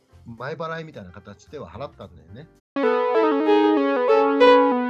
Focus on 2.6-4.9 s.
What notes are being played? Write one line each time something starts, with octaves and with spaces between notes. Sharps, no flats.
C#4
B3 A4
E4 A4
D#4
C#4
D#4
G#4
C#4
B3
C#4 A4
B4
B3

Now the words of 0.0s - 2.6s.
前払いみたいな形では払ったんだよね。